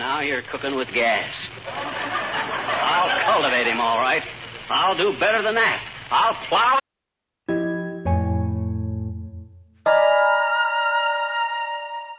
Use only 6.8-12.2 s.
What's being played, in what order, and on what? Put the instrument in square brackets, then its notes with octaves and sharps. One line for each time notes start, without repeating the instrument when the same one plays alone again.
[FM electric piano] F3 G#6 [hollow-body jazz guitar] E4 G4 D#5
[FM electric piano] F2 [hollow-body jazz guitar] A2 C#5 G#5
[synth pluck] D5 G#5 B5 [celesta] D#5 [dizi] A#5 [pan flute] F6